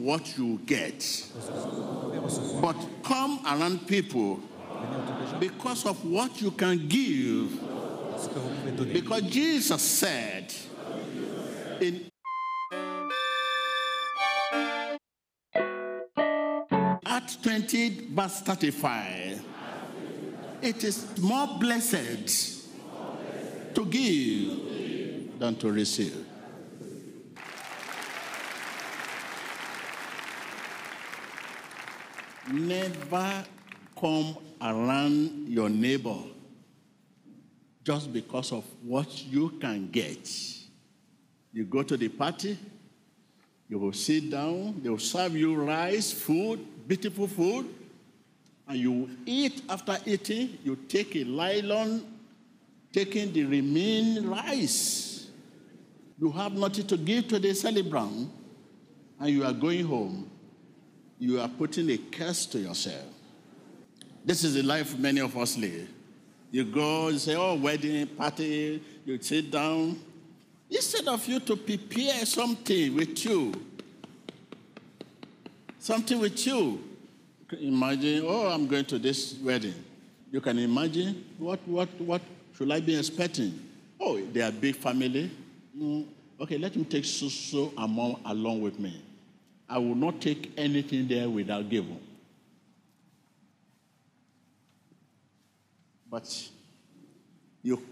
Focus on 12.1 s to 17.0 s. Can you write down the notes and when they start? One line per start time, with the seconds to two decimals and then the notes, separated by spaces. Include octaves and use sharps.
12.26 C6
12.71 F#3 D4 D6
13.10 C5 A6
14.17 D5 G5 C#6
14.52 A#3 D4
15.56 F#4 B4 E5
16.17 D4 D#5 E5
16.71 F#2 C#3 F#3 A3 A4 A5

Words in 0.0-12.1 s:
what you get. But come around people Venez autour des gens. because of what you can give. Ce que vous pouvez donner. Because Jesus said in